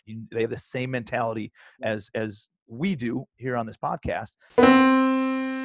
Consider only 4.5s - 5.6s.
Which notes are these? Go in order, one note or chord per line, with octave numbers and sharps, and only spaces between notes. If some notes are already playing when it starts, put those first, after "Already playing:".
B3
C4